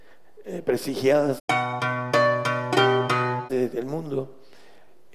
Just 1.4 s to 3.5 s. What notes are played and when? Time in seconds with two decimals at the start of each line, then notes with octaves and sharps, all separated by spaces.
1.49 B2 F#5
1.82 B2
2.13 B2 D5
2.45 B2
2.73 F#4
2.77 B2 G4
3.09 B2 F#4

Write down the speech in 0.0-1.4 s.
eh, prestigiadas